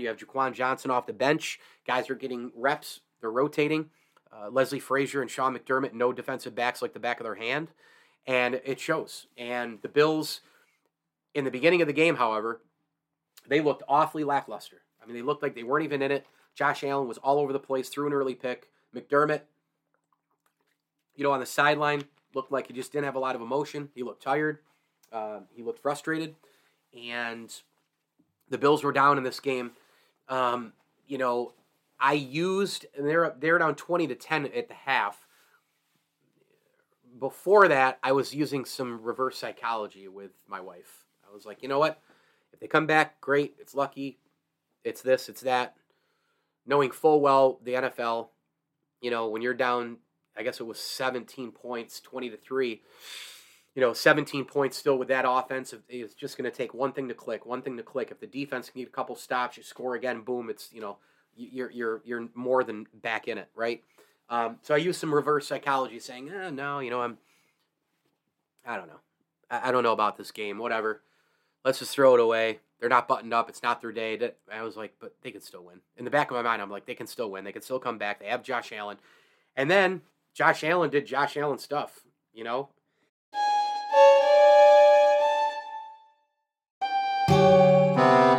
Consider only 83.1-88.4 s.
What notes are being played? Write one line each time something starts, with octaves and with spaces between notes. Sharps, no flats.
G#5
C#5 A5
D5 G#5
A5
G5
D3 F#3 G4 C#5 G#5
C3 B3 C4 B5